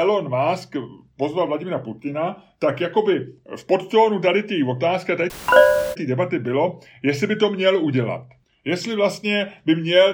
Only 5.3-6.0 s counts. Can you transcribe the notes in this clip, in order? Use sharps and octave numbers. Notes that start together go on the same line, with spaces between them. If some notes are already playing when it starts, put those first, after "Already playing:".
C5 D5 B5